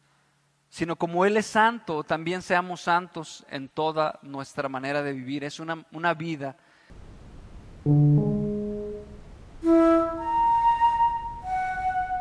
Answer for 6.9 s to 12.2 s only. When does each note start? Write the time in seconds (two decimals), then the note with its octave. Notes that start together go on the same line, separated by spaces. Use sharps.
7.86 D3
8.18 G#3
9.64 E4
10.19 A#5
11.44 F#5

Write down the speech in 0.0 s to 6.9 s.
sino como Él es santo, también seamos santos en toda nuestra manera de vivir. Es una, una vida